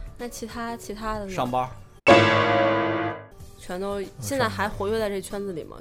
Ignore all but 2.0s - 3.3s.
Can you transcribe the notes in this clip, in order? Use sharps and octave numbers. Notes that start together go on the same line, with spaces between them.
G#1 A2 F4 C#5 C#7 E7